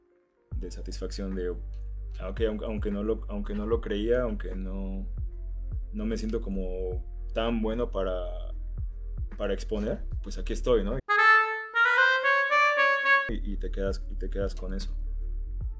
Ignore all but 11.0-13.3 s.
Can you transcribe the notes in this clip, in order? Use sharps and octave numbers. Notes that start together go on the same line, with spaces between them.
G#4
A4
A#4
B4
C5
C#5
D5
C#5
C#5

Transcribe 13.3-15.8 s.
Y, te, quedas, y te quedas con eso.